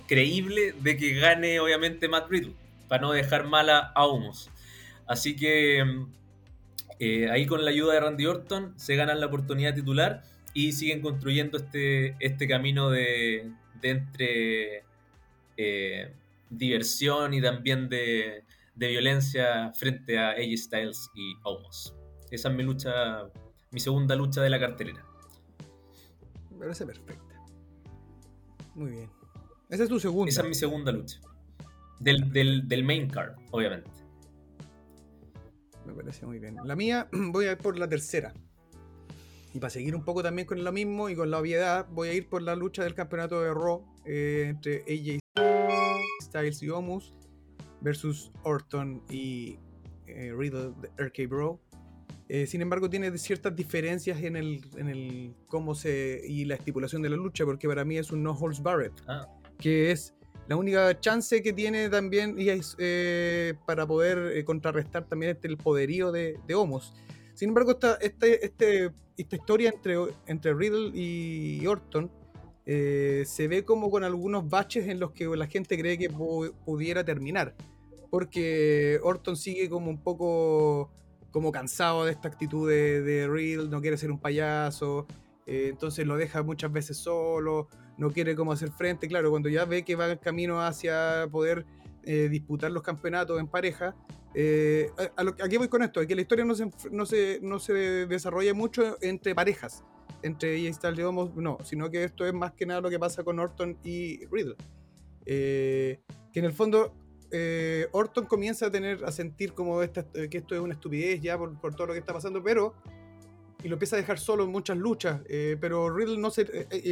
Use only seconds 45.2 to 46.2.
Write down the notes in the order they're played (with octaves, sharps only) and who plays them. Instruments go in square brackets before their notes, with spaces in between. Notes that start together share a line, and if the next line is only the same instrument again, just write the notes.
[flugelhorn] G3 [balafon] G#4 [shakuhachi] F5
[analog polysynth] C#6 C#7 D#7